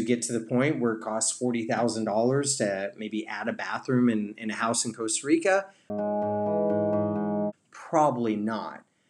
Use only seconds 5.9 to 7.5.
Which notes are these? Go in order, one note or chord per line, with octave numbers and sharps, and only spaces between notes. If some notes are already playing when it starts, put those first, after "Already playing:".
Already playing: G#2
G#3
G#2
E3
G#2
G#2
G#2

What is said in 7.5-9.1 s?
Probably not.